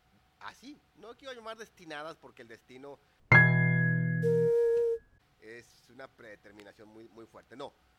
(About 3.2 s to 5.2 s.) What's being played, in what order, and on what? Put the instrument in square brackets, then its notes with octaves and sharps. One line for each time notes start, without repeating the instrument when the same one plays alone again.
[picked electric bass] B2 E3 [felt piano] G#6 C7
[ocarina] A#4